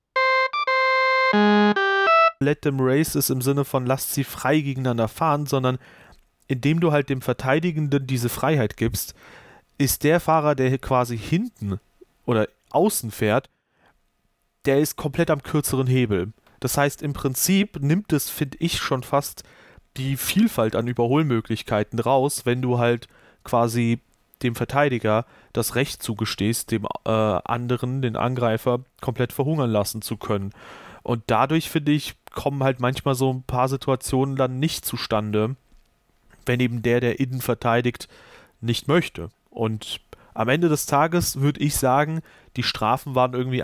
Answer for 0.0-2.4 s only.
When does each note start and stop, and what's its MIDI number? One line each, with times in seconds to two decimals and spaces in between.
0.16 0.46 72
0.53 0.63 86
0.67 1.31 72
1.33 1.72 56
1.76 2.06 67
2.07 2.28 76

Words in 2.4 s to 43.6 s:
Let them race ist im Sinne von lasst sie frei gegeneinander fahren, sondern indem du halt dem Verteidigenden diese Freiheit gibst, ist der Fahrer, der quasi hinten oder außen fährt, der ist komplett am kürzeren Hebel. Das heißt, im Prinzip nimmt es, finde ich, schon fast die Vielfalt an Überholmöglichkeiten raus, wenn du halt quasi dem Verteidiger das Recht zugestehst, dem äh, anderen, den Angreifer, komplett verhungern lassen zu können. Und dadurch, finde ich, kommen halt manchmal so ein paar Situationen dann nicht zustande, wenn eben der, der innen verteidigt, nicht möchte. Und am Ende des Tages würde ich sagen, die Strafen waren irgendwie